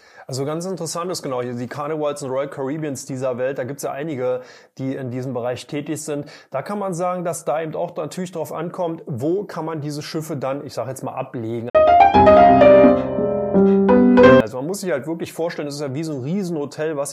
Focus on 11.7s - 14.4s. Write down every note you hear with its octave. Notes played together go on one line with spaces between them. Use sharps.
D#5
F5
G5
C2 G#5
D#5
F5
C3
D5
C4
G#3
G3
B3 B4
B4
C3 C5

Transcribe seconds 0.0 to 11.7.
Also ganz interessant ist genau hier die Carnivals und Royal Caribbeans dieser Welt. Da gibt's ja einige, die in diesem Bereich tätig sind. Da kann man sagen, dass da eben auch natürlich drauf ankommt, wo kann man diese Schiffe dann, ich sage jetzt mal, ablegen.